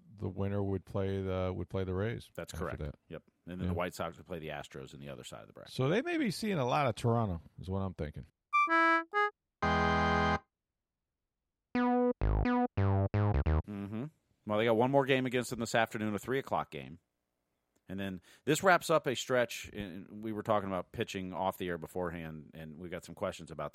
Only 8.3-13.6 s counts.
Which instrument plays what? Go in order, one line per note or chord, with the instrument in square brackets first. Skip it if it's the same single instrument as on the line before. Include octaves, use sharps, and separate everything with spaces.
[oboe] D6
E4
G#4
[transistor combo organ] E2 G#3 G5 C6
[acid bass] B3
G#1
B3
G2
G#2
C#2
D#2